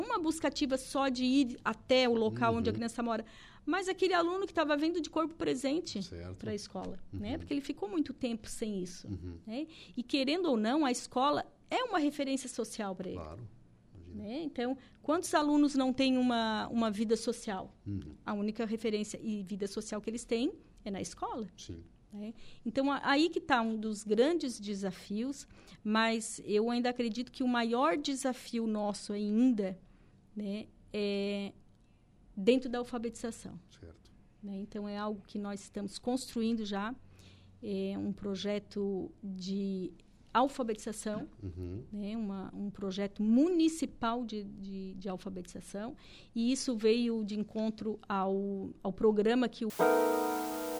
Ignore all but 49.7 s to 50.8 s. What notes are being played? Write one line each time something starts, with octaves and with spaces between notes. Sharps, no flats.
A3 B3 D#4 A#4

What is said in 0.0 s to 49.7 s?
uma busca ativa só de ir até o local onde a Uhum. criança mora, mas aquele aluno que estava vindo de corpo presente para a escola, Uhum. né? Porque ele ficou muito tempo sem isso, Uhum. né? E querendo ou não, a escola é uma referência social para ele. Claro. Né? Então, quantos alunos não têm uma, uma vida social? Uhum. A única referência e vida social que eles têm é na escola. Sim. né? Então, a- aí que está um dos grandes desafios, mas eu ainda acredito que o maior desafio nosso ainda né, é dentro da alfabetização. Certo. né? Então, é algo que nós estamos construindo já, é um projeto de alfabetização, Uhum. né, uma, um projeto municipal de, de, de alfabetização, e isso veio de encontro ao, ao programa que o